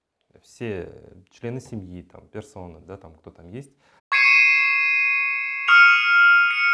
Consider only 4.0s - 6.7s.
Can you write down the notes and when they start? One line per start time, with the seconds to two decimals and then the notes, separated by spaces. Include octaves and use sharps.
4.12 C#6 G#6 C7 C#7 D#7 E7
5.68 C#6 D#6 F6 C#7 D#7 F7
6.51 C#7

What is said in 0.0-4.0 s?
все члены семьи, там, персоны, да, там, кто там есть,